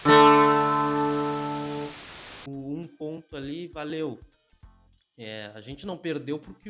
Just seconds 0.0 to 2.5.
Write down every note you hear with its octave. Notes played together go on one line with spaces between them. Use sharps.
D3 A3